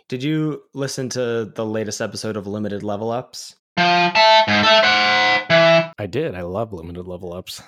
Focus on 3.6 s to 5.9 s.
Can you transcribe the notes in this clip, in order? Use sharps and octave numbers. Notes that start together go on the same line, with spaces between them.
F3
E5 A5
G#2
A4 E5
C5 F#5
E3